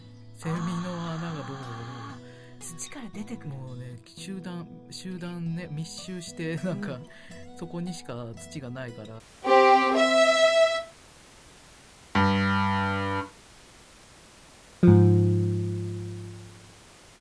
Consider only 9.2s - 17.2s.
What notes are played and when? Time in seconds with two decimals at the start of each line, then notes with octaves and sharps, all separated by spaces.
9.45 C4 G4
9.94 E5
12.15 G2
14.83 G#2 F3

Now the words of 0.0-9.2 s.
セミの穴がボコボコ土から出てくるもうね集団集団ね密集してなんか、そこにしか土がないから。